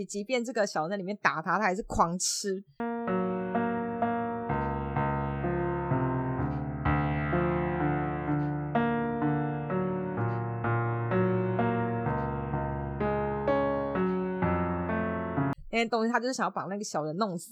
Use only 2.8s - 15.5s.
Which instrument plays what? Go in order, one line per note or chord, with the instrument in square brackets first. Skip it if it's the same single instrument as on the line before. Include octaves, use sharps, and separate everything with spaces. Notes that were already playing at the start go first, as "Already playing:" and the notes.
Already playing: [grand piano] A#3
F#3
A#3
A#3
C#2
C#2
F3
C3
D2
D2
F3
D3
D3
A#3
D3
F#3
A#2
A#2
F#3
A#3
C#2
C#2
G#3
C#4
F#3
F2
A3
C#3